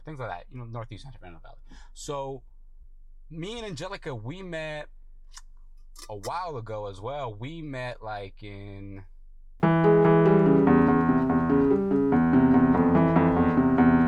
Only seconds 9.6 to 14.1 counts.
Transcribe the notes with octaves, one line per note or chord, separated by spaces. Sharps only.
E3
G#3
E3
G3
C#3
E2
E2
C3
E2
C#3
G3
C#3
E2
C3
E2
F2
E3
F2
E2
C3
E2